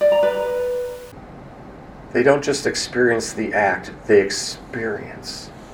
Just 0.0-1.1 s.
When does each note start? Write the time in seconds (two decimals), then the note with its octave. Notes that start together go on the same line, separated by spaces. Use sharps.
0.01 D5
0.12 A#5
0.23 B4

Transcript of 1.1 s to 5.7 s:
they don't just experience the act, they experience